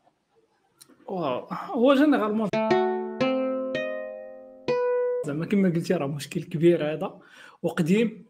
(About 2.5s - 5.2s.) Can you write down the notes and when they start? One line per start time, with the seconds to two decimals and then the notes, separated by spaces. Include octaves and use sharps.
2.53 A3
2.70 F#4
3.21 C4
3.75 D#5
4.68 B4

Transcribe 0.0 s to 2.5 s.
هو généralement